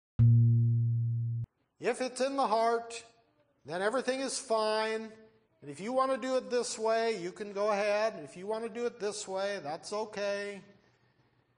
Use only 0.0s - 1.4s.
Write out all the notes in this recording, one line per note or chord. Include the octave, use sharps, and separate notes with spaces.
A#2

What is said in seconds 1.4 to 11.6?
if it's in the heart, then everything is fine. And if you want to do it this way, you can go ahead. And if you want to do it this way, that's okay.